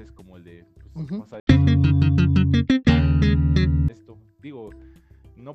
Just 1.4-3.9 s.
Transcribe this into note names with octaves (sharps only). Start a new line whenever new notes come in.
F2 C#3 C4
A#3
D#3
D#3
F3
F#3
A#3
C4
D#2 C#3 A#3
G#3
F#3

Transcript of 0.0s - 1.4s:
es como el de, pues pasa